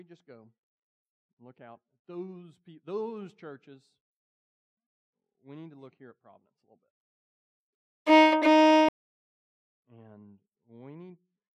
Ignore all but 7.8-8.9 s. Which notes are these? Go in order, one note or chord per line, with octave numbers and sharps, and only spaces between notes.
D#4
D#4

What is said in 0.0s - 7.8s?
just go, look out those pe- those churches. We need to look here at Providence a little